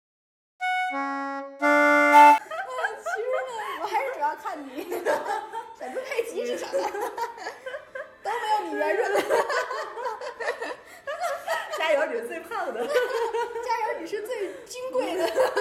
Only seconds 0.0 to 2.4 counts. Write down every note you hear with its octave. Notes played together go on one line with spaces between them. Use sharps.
F#5
C#4
D4 F5
A5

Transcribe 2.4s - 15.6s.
我还是主要看你。小猪佩奇是啥？都没有你圆润。加油，你是最胖的。加油，你是最金贵的，